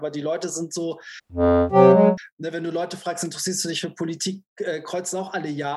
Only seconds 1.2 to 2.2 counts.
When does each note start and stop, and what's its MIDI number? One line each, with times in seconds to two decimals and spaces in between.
1.32 1.64 41
1.72 1.92 48
1.72 2.11 54
1.72 1.92 67
1.93 2.08 56